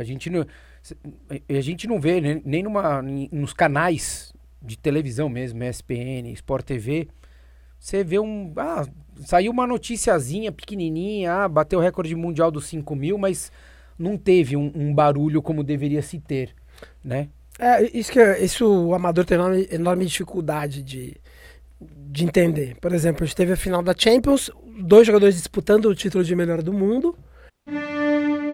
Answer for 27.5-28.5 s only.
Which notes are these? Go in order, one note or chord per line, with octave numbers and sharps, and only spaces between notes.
D4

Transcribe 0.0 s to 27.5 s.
A gente não. A gente não vê né, nem numa, nos canais de televisão mesmo, ESPN, Sport TV você vê um. Ah, saiu uma noticiazinha pequenininha, ah, bateu o recorde mundial dos 5 mil, mas não teve um, um, barulho como deveria se ter, né? É, isso que isso o amador tem enorme, enorme dificuldade de, de entender. Por exemplo, a gente teve a final da Champions, dois jogadores disputando o título de melhor do mundo.